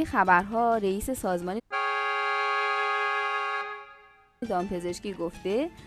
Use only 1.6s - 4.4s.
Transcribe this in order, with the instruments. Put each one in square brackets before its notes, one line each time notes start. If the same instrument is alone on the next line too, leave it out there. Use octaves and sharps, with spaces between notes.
[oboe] G#4 [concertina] C#5 G5 F6